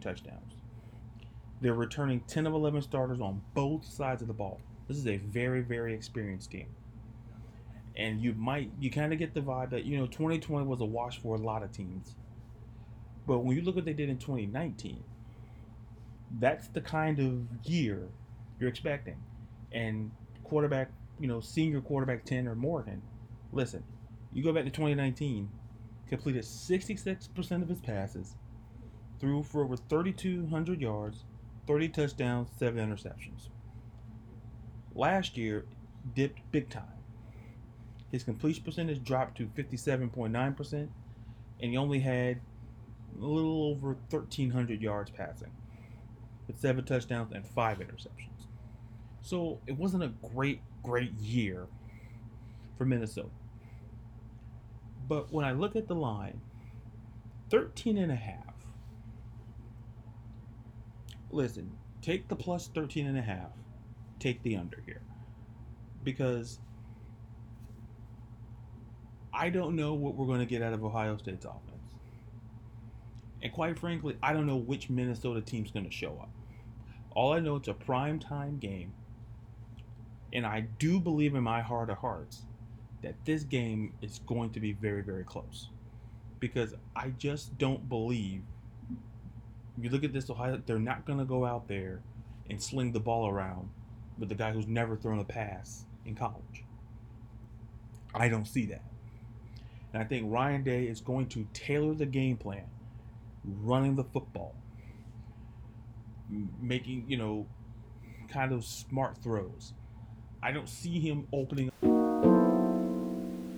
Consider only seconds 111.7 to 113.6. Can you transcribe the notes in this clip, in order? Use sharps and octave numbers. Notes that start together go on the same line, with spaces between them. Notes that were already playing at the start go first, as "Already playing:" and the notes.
A#3 D#4 F#4
F#3 B3 E4 A4 C5